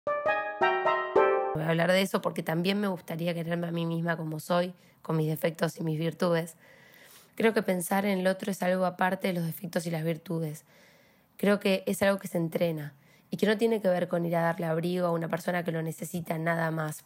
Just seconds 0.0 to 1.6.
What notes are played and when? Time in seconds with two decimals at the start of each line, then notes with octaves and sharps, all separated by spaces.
0.07 D5
0.26 D#5 G#5
0.61 F#4 E5 G5 A#5
0.85 D#5 E5 A#5 C6
1.16 G4 A4 C5 D5 G5